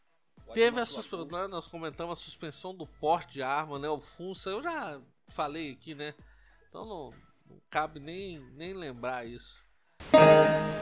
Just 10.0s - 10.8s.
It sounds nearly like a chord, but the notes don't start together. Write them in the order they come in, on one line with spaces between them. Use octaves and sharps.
D#4 D#3 G#3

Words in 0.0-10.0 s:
Teve a suspensão, cu. nós comentamos a suspensão do porte de arma, né? O FUNSA, eu já falei aqui, né? Então não, não cabe nem, nem lembrar isso.